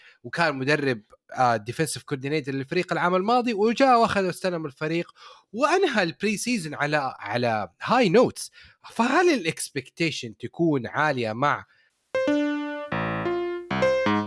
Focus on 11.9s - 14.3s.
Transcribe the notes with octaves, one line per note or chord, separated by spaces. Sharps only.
C5
D4
A1
F4
C2
C5
G#2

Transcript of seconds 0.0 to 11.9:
وكان مدرب defensive coordinator للفريق العام الماضي وجاء وأخذ واستلم الفريق وأنهى ال preseason على على high notes فهل ال expectation تكون عالية مع